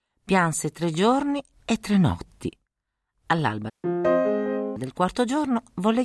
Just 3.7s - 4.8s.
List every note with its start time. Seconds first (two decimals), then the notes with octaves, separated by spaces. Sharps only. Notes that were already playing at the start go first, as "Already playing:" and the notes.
3.84 F3
4.05 C4 C5 D#5
4.25 G#3
4.46 C4